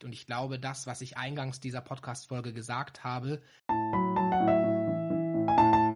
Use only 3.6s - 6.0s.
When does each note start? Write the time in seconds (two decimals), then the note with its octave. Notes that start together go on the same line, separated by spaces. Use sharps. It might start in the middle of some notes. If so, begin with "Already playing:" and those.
3.69 A2 A5
3.93 F#3 B5
4.16 F#3 A5
4.32 F#5
4.40 A2
4.48 E5
4.64 A2
4.87 E3
5.10 E3
5.34 A2
5.48 G#5
5.57 A2 A5
5.73 A5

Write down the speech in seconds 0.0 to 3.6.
Und ich glaube, das, was ich eingangs dieser Podcast-Folge gesagt habe,